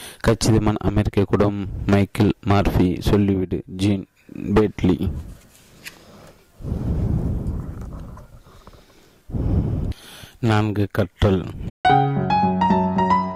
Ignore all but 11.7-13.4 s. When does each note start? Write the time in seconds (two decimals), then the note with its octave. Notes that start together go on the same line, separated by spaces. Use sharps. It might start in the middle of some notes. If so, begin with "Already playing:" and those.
11.85 F#5
11.89 C#3 G5
12.16 F#2
12.30 G#5
12.43 F#2
12.61 A#5
12.70 F#2 A5
12.96 F#2 A#5
13.10 B5